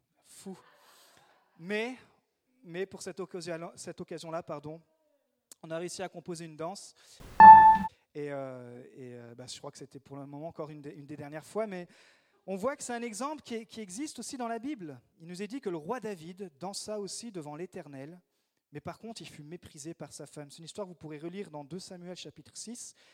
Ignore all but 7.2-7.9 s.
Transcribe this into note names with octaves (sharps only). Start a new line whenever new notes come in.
A5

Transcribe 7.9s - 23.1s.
et, euh, euh, bah, je crois que c'était pour le moment encore une, des, dernières fois. Mais on voit que c'est un exemple qui, qui, existe aussi dans la Bible. Il nous est dit que le roi David dansa aussi devant l'Éternel. Mais par contre, il fut méprisé par sa femme. C'est une histoire que vous pourrez relire dans 2 Samuel chapitre 6.